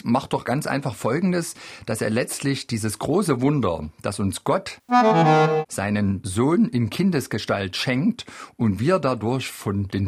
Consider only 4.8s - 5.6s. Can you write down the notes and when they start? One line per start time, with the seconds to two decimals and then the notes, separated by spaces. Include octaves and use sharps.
4.91 B3
5.01 A3
5.12 E3
5.22 D#3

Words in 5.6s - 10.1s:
seinen Sohn in Kindesgestalt schenkt und wir dadurch von den